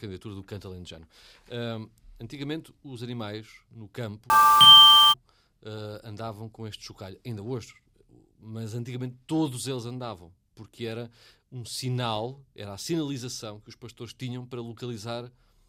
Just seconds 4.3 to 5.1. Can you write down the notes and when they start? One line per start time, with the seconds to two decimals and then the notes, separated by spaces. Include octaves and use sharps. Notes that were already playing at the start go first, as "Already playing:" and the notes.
Already playing: A5 D6 G6
4.61 G7